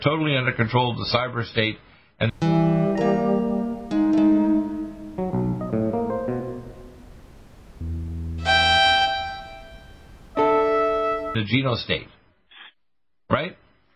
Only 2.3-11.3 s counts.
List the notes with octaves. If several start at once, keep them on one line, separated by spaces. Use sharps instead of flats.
E3 G3
A#3 A#5
G#3 D#4
G#3 A3
F#3
B1
D#5
A2
A#3
C5
B2
E2
E5 G5
D4 A4 E5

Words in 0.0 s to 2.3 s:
totally under control of the cyber state and